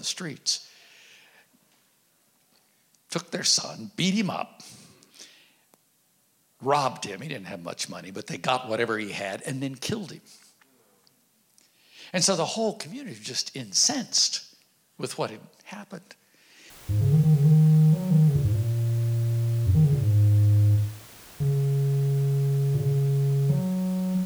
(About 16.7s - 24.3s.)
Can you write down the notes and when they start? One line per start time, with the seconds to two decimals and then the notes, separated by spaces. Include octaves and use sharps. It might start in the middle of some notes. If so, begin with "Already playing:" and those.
16.89 G#2
17.01 C#3
17.12 D#3
17.23 D#3
17.34 C#3
17.43 D#3
17.93 F#3
18.10 D#3
18.28 C#3
18.35 A#2
18.44 G#2
18.52 A#2
19.66 F#2
19.75 D#3
19.84 C#3
19.93 A#2
20.02 G#2
21.40 C#3
22.74 A#2
22.79 C#3
23.49 F#3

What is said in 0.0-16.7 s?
streets, took their son, beat him up, robbed him. He didn't have much money, but they got whatever he had and then killed him. And so the whole community was just incensed with what had happened.